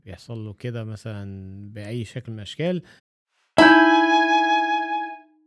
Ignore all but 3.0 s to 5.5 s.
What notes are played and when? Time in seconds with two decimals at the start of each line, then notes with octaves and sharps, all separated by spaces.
3.58 D#4 E4 E5 G#5 A#5 G6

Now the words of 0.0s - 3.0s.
بيحصل له كده مثلا بأي شكل من الأشكال